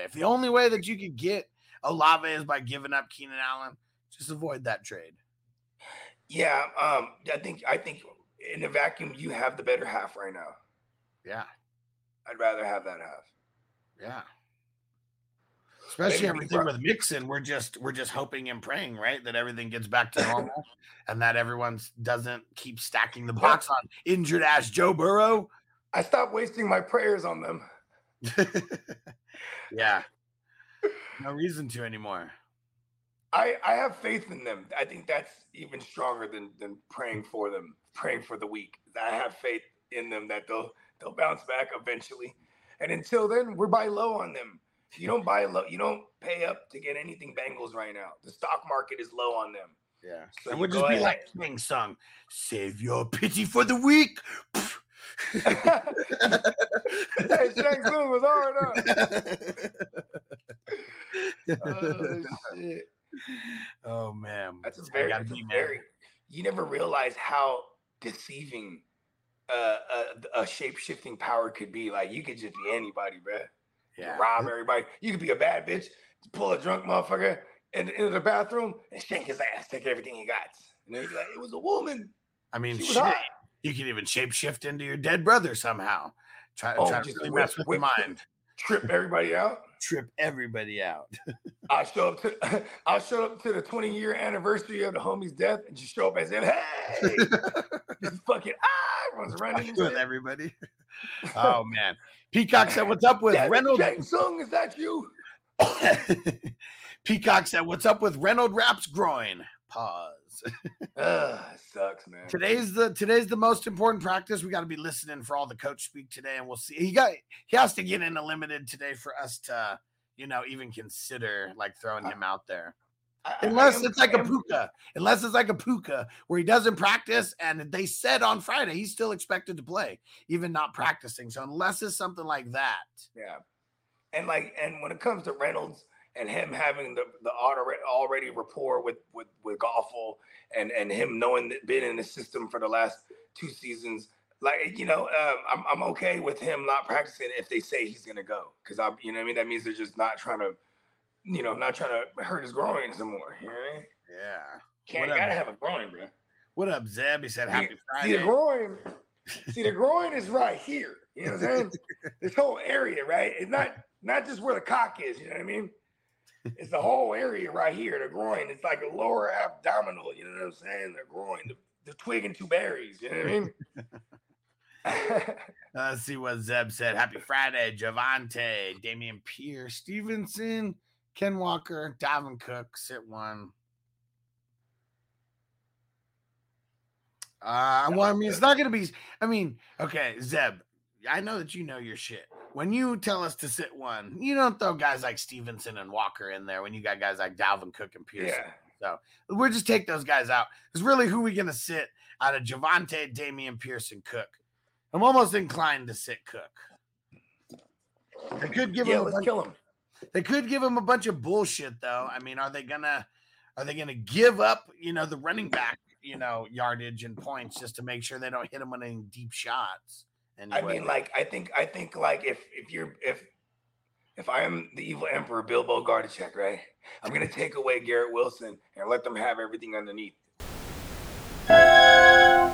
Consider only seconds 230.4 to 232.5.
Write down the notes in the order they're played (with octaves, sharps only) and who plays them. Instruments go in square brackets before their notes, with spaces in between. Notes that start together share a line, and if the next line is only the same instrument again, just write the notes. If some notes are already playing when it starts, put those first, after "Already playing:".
[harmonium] C4 F4 [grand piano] E5 [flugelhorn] F#5 [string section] G#6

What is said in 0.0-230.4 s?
If the only way that you could get Olave is by giving up Keenan Allen, just avoid that trade. Yeah, um, I think I think in a vacuum you have the better half right now. Yeah. I'd rather have that half. Yeah. Especially everything with Mixon, we're just we're just hoping and praying, right, that everything gets back to normal, and that everyone doesn't keep stacking the box on injured ass Joe Burrow. I stopped wasting my prayers on them. yeah, no reason to anymore. I, I have faith in them. I think that's even stronger than than praying for them, praying for the weak. I have faith in them that they'll they'll bounce back eventually. And until then, we're buy low on them. You don't buy low, you don't pay up to get anything Bengals right now. The stock market is low on them. Yeah, So it would go just be ahead. like King song, "Save your pity for the weak." hey, Shaq Smooth was hard up. Oh, shit. oh man, That's a I very, gotta that's a very. You never realize how deceiving uh, a, a shape shifting power could be. Like you could just be anybody, bro. Yeah. Rob everybody. You could be a bad bitch, pull a drunk motherfucker in, into the bathroom and shank his ass, take everything he got. And then you like, it was a woman. I mean, She shit. You can even shapeshift into your dead brother somehow. Try, Oh, try to really mess with the mind. Trip everybody out. Trip everybody out. I show up to I show up to the 20 year anniversary of the homie's death and just show up as if, hey, just fucking ah, everyone's running with everybody. Oh man, Peacock said, "What's up with it, Reynolds?" James Sung, is that you? Peacock said, "What's up with Reynolds Rap's groin?" Pause. Ugh, sucks, man. Today's the today's the most important practice. We got to be listening for all the coach speak today, and we'll see. He got he has to get into limited today for us to, you know, even consider like throwing him out there. I- I Unless am- it's like I a puka, unless it's like a puka where he doesn't practice, and they said on Friday he's still expected to play, even not practicing. So unless it's something like that, Yeah. And like, and when it comes to Reynolds and him having the the already already rapport with with with Goffel and and him knowing that been in the system for the last two seasons, like you know, um, I'm I'm okay with him not practicing if they say he's gonna go because I you know what I mean that means they're just not trying to, you know, not trying to hurt his groin some more. You know what I mean? yeah. Can't What gotta have a groin, bro. What up, Zeb? He said, "Happy See the Friday." groin. See the groin is right here. You know what I'm saying? this whole area, right? It's not not just where the cock is. You know what I mean? It's the whole area right here. The groin. It's like a lower abdominal. You know what I'm saying? The groin, the, the twig and two berries. You know what I mean? Let's see what Zeb said. Happy Friday, Javonte, Dameon Pierce, Stevenson, Ken Walker, Dalvin Cook, sit one. Uh, well, I mean, it's not going to be. I mean, okay, Zeb, I know that you know your shit. When you tell us to sit one, you don't throw guys like Stevenson and Walker in there when you got guys like Dalvin Cook and Pearson. yeah. We'll just take those guys out. Because really, who we going to sit out of Javonte, Dameon Pearson, Cook? I'm almost inclined to sit Cook. They could give Yeah, him. Let's kill him. they could give him a bunch of bullshit, though. I mean, are they gonna? Are they gonna give up? You know, the running back, you know, yardage and points just to make sure they don't hit him on any deep shots. I mean, like, I think, I think, like, if if you're if if I am the evil emperor, Bilbo Gardechek, right? I'm gonna take away Garrett Wilson and let them have everything underneath.